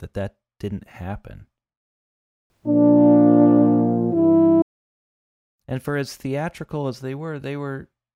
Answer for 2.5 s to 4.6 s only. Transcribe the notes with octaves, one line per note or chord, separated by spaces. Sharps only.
A#2 F3 D4
G2 E3 E4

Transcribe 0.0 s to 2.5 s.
that that didn't happen.